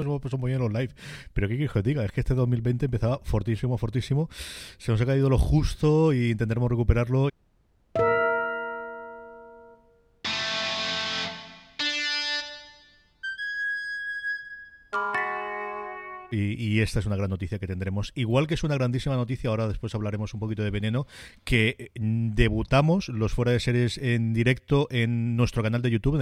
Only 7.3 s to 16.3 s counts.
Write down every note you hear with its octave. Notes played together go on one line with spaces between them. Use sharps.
A#4 E5
F2 A3
D4
G6
G#6
G#3 B5 D6 F6
F#4 A6 B6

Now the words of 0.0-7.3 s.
nos hemos puesto muy bien en los live. Pero qué que diga, es que este 2020 empezaba fortísimo, fortísimo. Se nos ha caído lo justo y intentaremos recuperarlo.